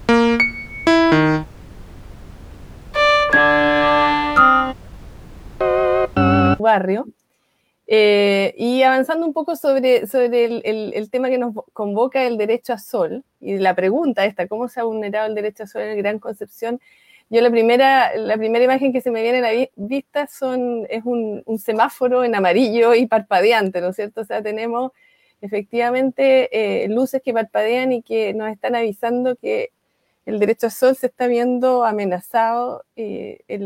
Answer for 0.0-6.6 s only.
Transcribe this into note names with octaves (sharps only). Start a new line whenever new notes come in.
A#3
C#7
E4
D#3
D5
D3 D4 G#6
C4 D#6 F6
F#4 C5 D#5
G2 C#4 F#5 E6